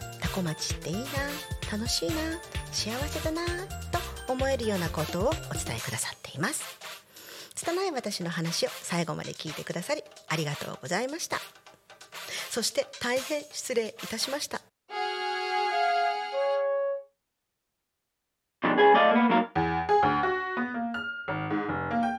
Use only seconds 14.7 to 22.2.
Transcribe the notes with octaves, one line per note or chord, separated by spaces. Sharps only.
F#4 G#4 F#5 F6
F5
C#5
B2 D#3 F3 A3 D4 G4
C#2 G#4 B4 G#5
A3 A4 D5 D#5 F5
A#3 B3
G#2 F#3 A#3 A#4 F5
E2
G#4
D2
F#4
B3
A#3
F6
G#1
G#2
F1
A#3
G5